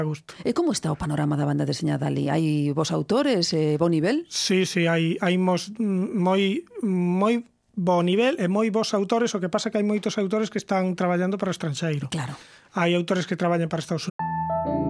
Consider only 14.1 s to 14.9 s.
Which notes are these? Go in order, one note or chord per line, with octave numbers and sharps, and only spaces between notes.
E2 A5
E5
C#3 E3 G3 D4